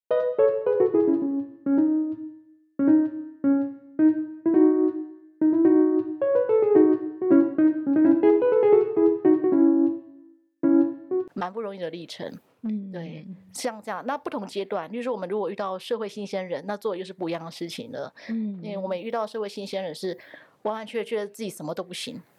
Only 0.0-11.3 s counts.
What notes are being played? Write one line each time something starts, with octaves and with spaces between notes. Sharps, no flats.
B4 D#5
A4 C#5
G#4 B4
F#4 A4
E4 G#4
C#4 E4
C#4
C#4
D#4
C#4
D#4
C#4
D#4
E4
D#4 F#4
D#4
E4
D#4 F#4
C#5
B4
A4
G#4
D#4 F#4
F#4
C#4 E4
D#4
C#4
D#4
C#4 E4
E4 G#4
B4
A4
G#4
F#4 A4
E4 G#4
D#4 F#4
F#4
C#4 E4
C#4 E4
F#4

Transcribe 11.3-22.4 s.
蛮不容易的历程。嗯，对。像这样，那不同阶段，例如说我们如果遇到社会新鲜人，那做的又是不一样的事情了。嗯，因为我们遇到社会新鲜人是完完全全觉得自己什么都不行。